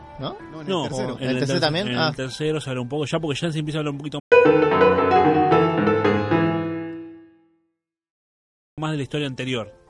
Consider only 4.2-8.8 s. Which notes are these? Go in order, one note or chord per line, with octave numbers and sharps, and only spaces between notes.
B4
D#3 A4
A4
F#2
B4
F#2 A4
F#4
G#4
D#3
F#4
E3 A4
G#2
A4
G#2 G#4
E3